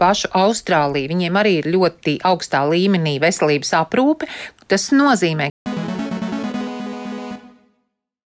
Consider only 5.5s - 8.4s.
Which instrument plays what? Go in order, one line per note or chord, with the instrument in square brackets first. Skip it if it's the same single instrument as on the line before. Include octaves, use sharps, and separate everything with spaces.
[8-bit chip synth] G#3 B3
E3 G#3
F#3 A3
A3 C#4
F#3 A3
F#3 A3
A3 C#4
G#3 B3
G#3 B3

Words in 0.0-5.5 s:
pašu Austrāliju, viņiem arī ir ļoti augstā līmenī veselības aprūpe, Tas nozīmē,